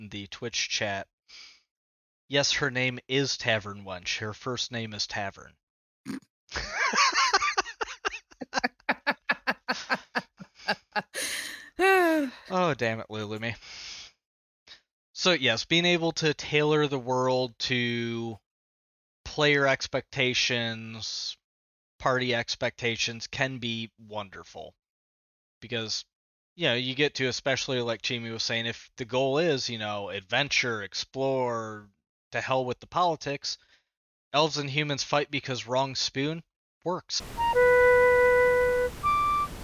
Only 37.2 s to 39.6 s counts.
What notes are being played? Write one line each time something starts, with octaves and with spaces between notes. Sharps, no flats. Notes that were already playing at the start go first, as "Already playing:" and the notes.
A#5
B4
D6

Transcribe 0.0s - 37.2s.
in the Twitch chat. Yes, her name is Tavern Wench. Her first name is Tavern. Oh, damn it, Lulumi. So, yes, being able to tailor the world to player expectations, party expectations can be wonderful. Because, you know, you get to, especially like Chimi was saying, if the goal is, you know, adventure, explore, to hell with the politics, elves and humans fight because wrong spoon works